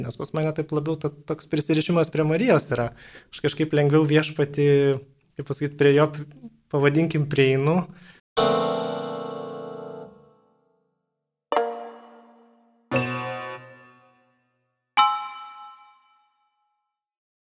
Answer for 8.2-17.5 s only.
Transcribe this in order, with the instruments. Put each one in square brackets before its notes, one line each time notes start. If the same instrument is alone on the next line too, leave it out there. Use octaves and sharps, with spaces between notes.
[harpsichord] A#2 D3 F3 A3 B3 C4
[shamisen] A#3 D5
[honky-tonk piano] B2 C5 E7
[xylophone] G#5 C6 E6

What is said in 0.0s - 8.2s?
nes pas mane taip labiau ta, toks prisirišimas prie Marijos yra. Aš kažkaip lengviau viešpati, kaip pasakyti, prie jo, pavadinkim, prieinu